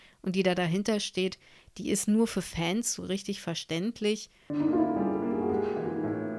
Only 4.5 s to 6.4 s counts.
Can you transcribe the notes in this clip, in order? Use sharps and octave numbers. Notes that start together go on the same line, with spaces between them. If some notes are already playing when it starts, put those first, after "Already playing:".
Already playing: D3 D4
D#4
A#3 F4
E4
G3 G#4
A4
A#3
G#4
F#4
G#3 G4
F#4
E3
F4
D#4
A2 E4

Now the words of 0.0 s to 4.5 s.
und die da dahinter steht, die ist nur für Fans so richtig verständlich.